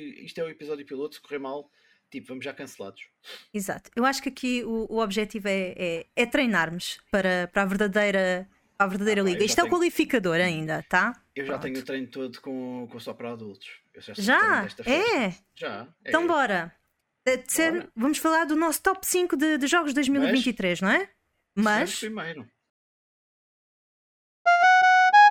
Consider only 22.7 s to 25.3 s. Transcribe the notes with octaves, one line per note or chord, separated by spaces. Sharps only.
F5
F#5
F#5
G#5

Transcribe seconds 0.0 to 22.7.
isto é o episódio piloto. Se correr mal, tipo, vamos já cancelados. Exato. Eu acho que aqui o, o objetivo é, é, é treinarmos para, para a verdadeira, para a verdadeira Ah, liga. já Isto é o tenho- qualificador ainda, tá? Eu já Pronto. tenho o treino todo com, com só para adultos. Eu já, Já? É? Já. é. Então bora. Eh, vamos falar do nosso top 5 de, de jogos de 2023, não é? Mas, Senhores primeiro.